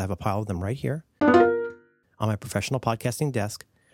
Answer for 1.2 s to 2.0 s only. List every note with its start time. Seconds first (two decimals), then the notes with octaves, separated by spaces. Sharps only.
1.21 D4
1.28 B3
1.34 F4
1.40 A#4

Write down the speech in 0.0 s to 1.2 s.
I have a pile of them right here